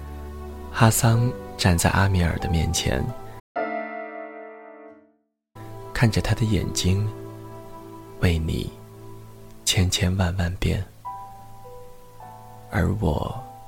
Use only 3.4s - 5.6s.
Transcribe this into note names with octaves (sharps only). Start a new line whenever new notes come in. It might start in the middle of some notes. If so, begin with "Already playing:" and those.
A3 D4 D#4 E5 F5